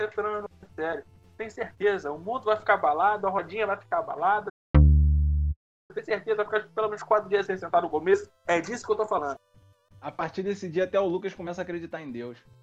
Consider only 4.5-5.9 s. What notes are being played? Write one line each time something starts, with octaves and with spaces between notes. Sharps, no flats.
D2